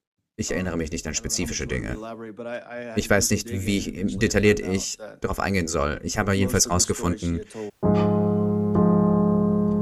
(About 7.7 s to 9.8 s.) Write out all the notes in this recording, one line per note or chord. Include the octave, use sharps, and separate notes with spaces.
G#2 F3 G#3
G#2 F3 G#3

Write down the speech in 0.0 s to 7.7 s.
Ich erinnere mich nicht an spezifische Dinge. Ich weiß nicht, wie ich, detailliert ich darauf eingehen soll. Ich habe jedenfalls herausgefunden,